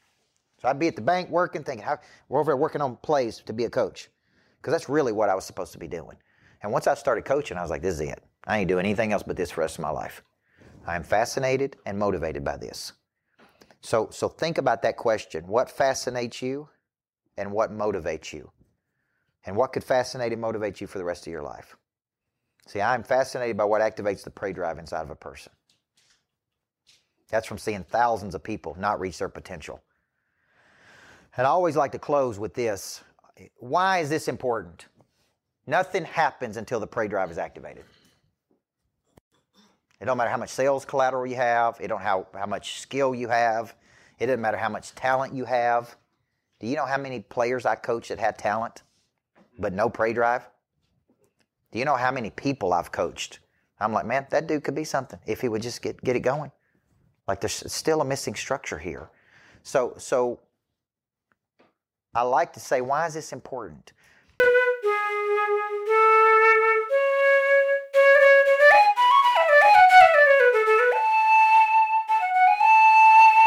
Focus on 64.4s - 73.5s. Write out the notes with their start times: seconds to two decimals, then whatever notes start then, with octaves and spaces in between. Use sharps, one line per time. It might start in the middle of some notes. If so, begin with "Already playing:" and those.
Already playing: B4
64.83 G#4
65.87 A4
66.90 C#5
67.94 C#5
68.15 D5
68.20 C#5
68.46 C#5
68.59 D5
68.71 G#5
68.97 B5
69.11 C#6
69.23 B5
69.36 E5
69.49 D5
69.62 G#5
69.75 F#5
69.89 F#5
70.01 E5
70.14 D5
70.26 C#5
70.40 B4
70.53 A4
70.66 A4
70.79 B4
70.92 A5
72.09 A5
72.21 F#5
72.34 F#5
72.47 G#5
72.60 A5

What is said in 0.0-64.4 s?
So I'd be at the bank working, thinking, how, we're over there working on plays to be a coach. Because that's really what I was supposed to be doing. And once I started coaching, I was like, this is it. I ain't doing anything else but this for the rest of my life. I am fascinated and motivated by this. So, so think about that question. What fascinates you and what motivates you? And what could fascinate and motivate you for the rest of your life? See, I'm fascinated by what activates the prey drive inside of a person. That's from seeing thousands of people not reach their potential. And I always like to close with this. Why is this important? Nothing happens until the prey drive is activated. It don't matter how much sales collateral you have. It don't how how much skill you have. It doesn't matter how much talent you have. Do you know how many players I coached that had talent, but no prey drive? Do you know how many people I've coached? I'm like, man, that dude could be something if he would just get get it going. Like there's still a missing structure here. So so I like to say, why is this important?